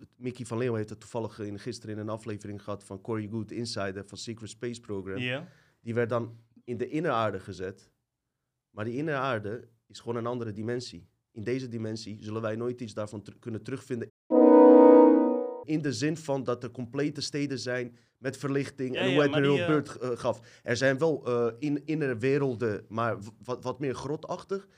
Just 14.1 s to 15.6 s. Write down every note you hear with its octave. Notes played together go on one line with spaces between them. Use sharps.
B3 C#4 D#4 E4 A#4 B4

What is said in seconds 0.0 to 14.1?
Mickey van Leeuwen heeft het toevallig in, gisteren in een aflevering gehad van Corey Good, Insider van Secret Space Program. Die werd dan in de inneraarde gezet. Maar die inneraarde is gewoon een andere dimensie. In deze dimensie zullen wij nooit iets daarvan ter- kunnen terugvinden.